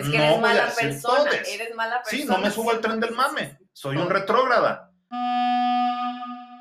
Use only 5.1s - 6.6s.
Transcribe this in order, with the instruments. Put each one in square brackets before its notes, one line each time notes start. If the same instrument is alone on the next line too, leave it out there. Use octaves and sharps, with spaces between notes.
[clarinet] B3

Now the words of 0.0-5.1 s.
Es que no eres mala persona, eres mala persona. Sí, no me subo al tren del mame, soy un retrógrada.